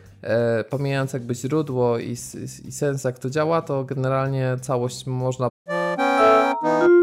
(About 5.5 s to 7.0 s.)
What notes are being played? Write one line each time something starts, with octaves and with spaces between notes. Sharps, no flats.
F3 D5
B3 C#4 G5
A4 E5 E6
A#5
E3 B3 D#4
F4